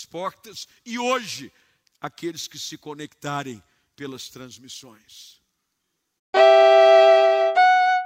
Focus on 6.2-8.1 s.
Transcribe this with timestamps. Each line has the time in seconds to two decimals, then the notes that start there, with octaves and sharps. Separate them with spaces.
6.34 G4 E5
7.55 F#5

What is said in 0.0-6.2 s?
portas e hoje aqueles que se conectarem pelas transmissões.